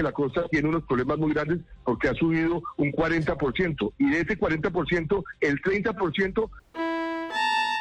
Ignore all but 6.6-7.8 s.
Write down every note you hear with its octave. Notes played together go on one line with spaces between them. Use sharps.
E4
A5 A#5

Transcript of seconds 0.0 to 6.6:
la costa tiene unos problemas muy grandes porque ha subido un 40%. Y de ese 40%, el 30%